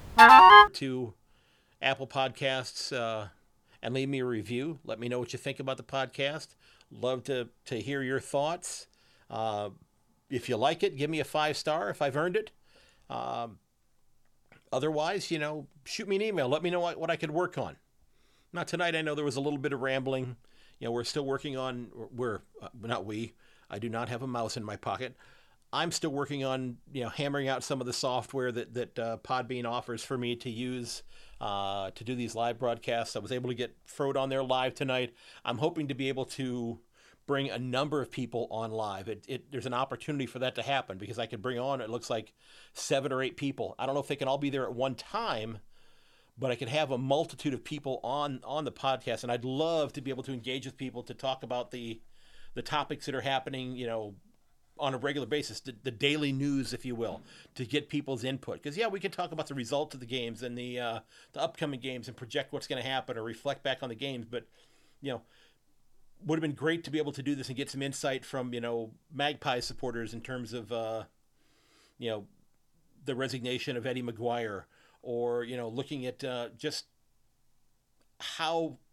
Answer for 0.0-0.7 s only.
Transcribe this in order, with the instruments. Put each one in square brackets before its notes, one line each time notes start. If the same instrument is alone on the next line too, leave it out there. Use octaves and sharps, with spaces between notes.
[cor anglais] A#3 [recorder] A5
[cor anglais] C4 [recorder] A5
[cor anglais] F#4 [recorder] A#5
[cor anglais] G#4 [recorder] C6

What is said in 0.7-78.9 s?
to Apple Podcasts uh, and leave me a review. Let me know what you think about the podcast. Love to, to hear your thoughts. Uh, if you like it, give me a five star if I've earned it. Um, otherwise, you know, shoot me an email. Let me know what, what I could work on. Now, tonight I know there was a little bit of rambling. You know, we're still working on, we're, uh, not we, I do not have a mouse in my pocket. I'm still working on you know hammering out some of the software that that uh, Podbean offers for me to use uh, to do these live broadcasts. I was able to get Frode on there live tonight. I'm hoping to be able to bring a number of people on live. It, it, there's an opportunity for that to happen because I could bring on it looks like seven or eight people. I don't know if they can all be there at one time, but I could have a multitude of people on on the podcast, and I'd love to be able to engage with people to talk about the the topics that are happening. You know on a regular basis, the, the, daily news, if you will, to get people's input. Because yeah, we can talk about the results of the games and the uh, the upcoming games and project what's going to happen or reflect back on the games. But you know, would have been great to be able to do this and get some insight from you know Magpie supporters in terms of uh, you know the resignation of Eddie McGuire or you know looking at uh, just how